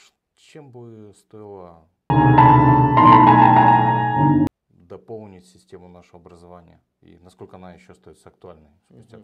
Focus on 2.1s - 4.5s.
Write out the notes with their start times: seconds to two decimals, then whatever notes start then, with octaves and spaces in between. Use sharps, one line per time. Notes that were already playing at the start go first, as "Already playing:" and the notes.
Already playing: E1 D2 C3 D#3 G#5 A#5
2.38 A5 B5
2.97 B1 A2 E3 A#5 C6
3.12 A5 B5
3.27 G#5 A#5
3.41 G5 A5
3.56 G#5 A#5
4.16 G1 G2 D#3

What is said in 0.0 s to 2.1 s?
чем бы стоило